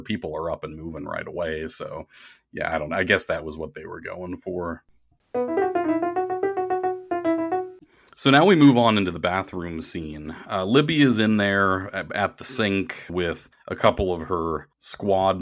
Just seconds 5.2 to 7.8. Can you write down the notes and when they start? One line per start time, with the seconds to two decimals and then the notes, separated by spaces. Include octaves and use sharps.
5.34 B3
5.48 E4
5.57 G4
5.62 F#4
5.75 F4
5.84 D#4
5.88 E4
6.02 F4
6.16 F#4
6.30 F#4
6.43 G4
6.57 F#4
6.70 F#4
6.83 F#4
7.11 F4
7.25 E4
7.38 E4
7.52 F#4